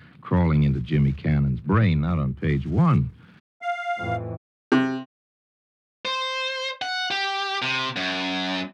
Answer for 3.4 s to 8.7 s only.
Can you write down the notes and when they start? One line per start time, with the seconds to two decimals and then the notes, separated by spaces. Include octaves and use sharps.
3.62 F5
4.00 F2 A2 E3
4.72 C3
6.05 C5
6.82 F#5
7.11 G4
7.62 C3
7.96 F#2